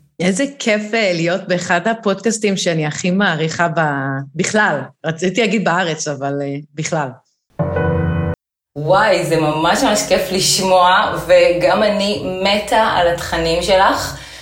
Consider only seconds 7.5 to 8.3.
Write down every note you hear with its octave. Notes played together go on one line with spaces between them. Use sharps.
F#1 D5
E2 B4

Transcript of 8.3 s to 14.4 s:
וואי, זה ממש ממש כיף לשמוע, וגם אני מתה על התכנים שלך,